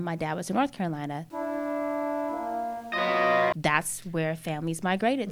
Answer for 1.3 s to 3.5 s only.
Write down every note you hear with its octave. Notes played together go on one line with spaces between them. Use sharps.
D4 E4
A#3
F#3 F4 B4 D#5